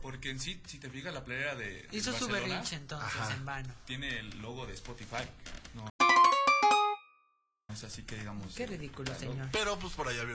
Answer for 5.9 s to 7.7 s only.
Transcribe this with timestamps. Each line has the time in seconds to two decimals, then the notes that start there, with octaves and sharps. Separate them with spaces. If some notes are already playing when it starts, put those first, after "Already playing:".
6.00 F4 D6
6.09 B5
6.16 C6
6.24 C#6
6.32 C#5
6.47 D6
6.63 G#4
6.71 D#6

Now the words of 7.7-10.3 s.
es así que digamos. Qué ridículo, la señor. Pero pues por allá había